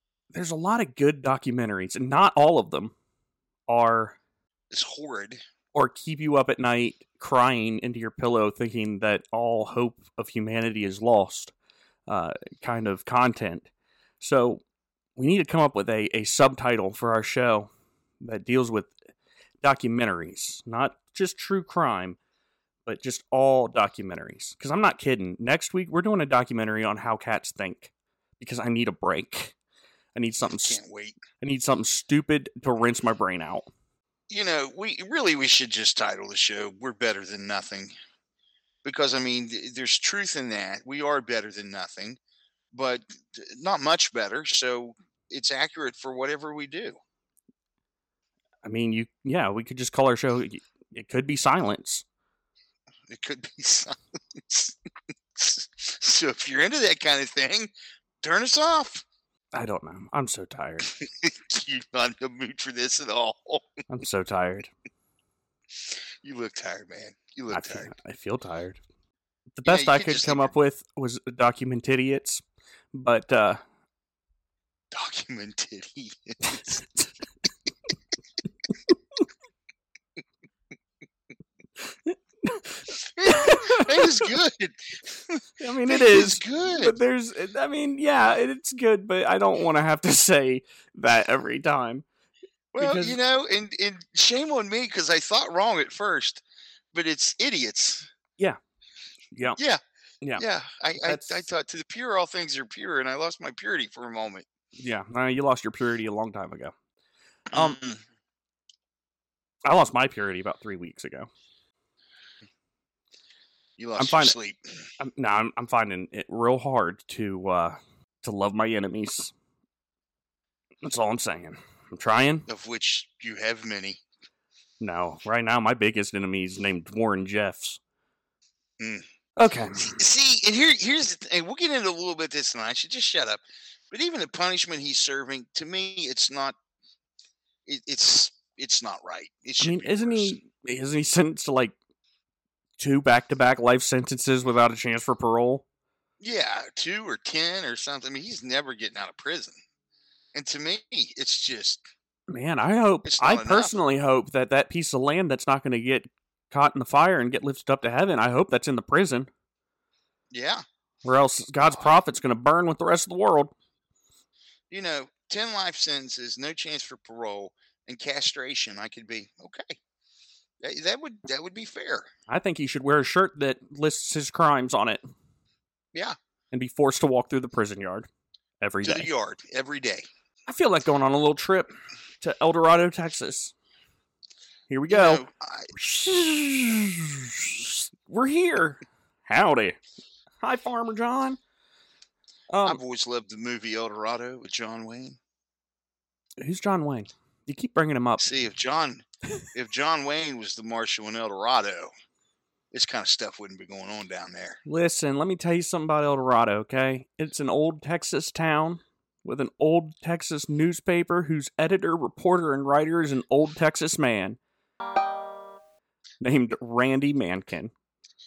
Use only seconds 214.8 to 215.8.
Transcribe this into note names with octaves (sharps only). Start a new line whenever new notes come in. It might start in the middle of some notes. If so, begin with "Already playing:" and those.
Already playing: G3 A#3
D#5 G5